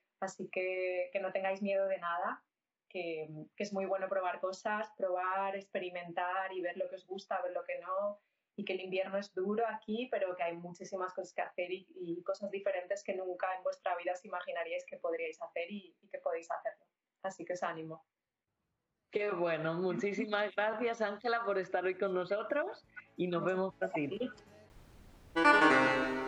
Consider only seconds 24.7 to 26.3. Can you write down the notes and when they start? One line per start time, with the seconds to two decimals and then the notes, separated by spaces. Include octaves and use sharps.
25.36 E3
25.45 D4
25.53 G#3
25.61 D#3
25.69 C3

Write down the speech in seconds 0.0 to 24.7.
Así que que no tengáis miedo de nada, que, que es muy bueno probar cosas, probar, experimentar y ver lo que os gusta, ver lo que no. Y que el invierno es duro aquí, pero que hay muchísimas cosas que hacer y, cosas diferentes que nunca en vuestra vida os imaginaríais que podríais hacer y, y que podéis hacerlo. Así que os ánimo. Qué bueno, muchísimas gracias Ángela por estar hoy con nosotros y nos vemos así.